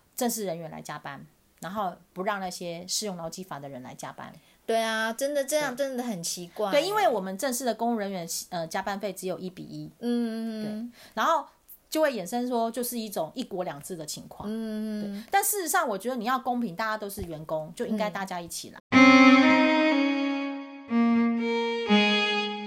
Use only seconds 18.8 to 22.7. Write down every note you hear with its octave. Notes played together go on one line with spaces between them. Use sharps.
C4 C#4
D#4
C#4
A#3
A#4
G#3 G#4